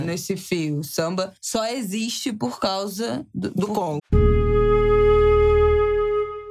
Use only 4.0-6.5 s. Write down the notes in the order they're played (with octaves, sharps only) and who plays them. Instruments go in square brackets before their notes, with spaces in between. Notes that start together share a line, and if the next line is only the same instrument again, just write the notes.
[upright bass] D#1 D4 [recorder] G#4